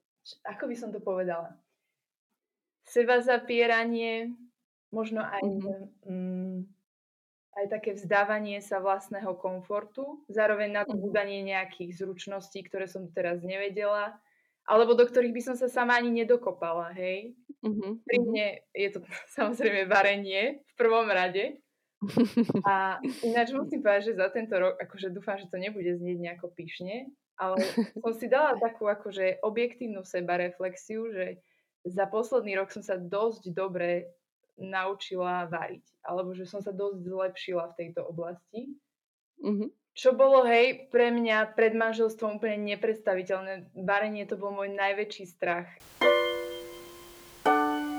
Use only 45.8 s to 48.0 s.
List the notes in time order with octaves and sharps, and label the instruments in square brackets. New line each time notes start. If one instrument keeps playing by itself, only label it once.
[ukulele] F4 B4 D5 [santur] C6
[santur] D4 F#5 [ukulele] A4